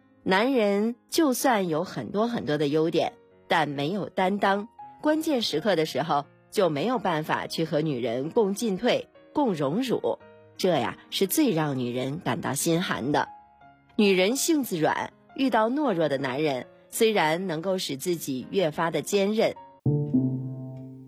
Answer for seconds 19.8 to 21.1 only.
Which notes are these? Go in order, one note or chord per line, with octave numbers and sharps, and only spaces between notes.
D3
C3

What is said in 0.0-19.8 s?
男人就算有很多很多的优点，但没有担当，关键时刻的时候就没有办法去和女人共进退。共荣辱，这呀是最让女人感到心寒的。女人性子软，遇到懦弱的男人，虽然能够使自己越发的坚韧，